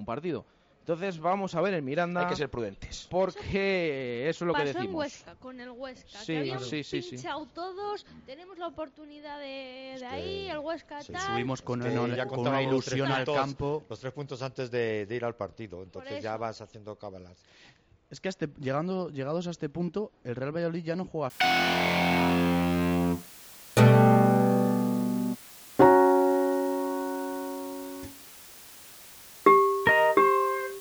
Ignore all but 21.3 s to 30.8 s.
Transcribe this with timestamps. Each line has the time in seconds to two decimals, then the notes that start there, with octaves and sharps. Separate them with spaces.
21.41 F2 F#5
23.77 B2 G3 A3
25.79 C#4 F#4 C#5 A#5
29.46 G4
29.87 A#4 D#5 A#5
30.17 G4 C5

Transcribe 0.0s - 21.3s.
partido. Entonces vamos a ver el Miranda. Hay que ser prudentes. Porque eso es lo que Pasó decimos. en Huesca, con el Huesca. Sí, que habían sí, sí, pinchado todos, tenemos la oportunidad de, de ahí, el Huesca tal. Subimos con, Que una, ya con ilusión al campo. Los tres puntos antes de, de ir al partido. Entonces ya vas haciendo cábalas. Es que a este- llegando, llegados a este punto, el Real Valladolid ya no juega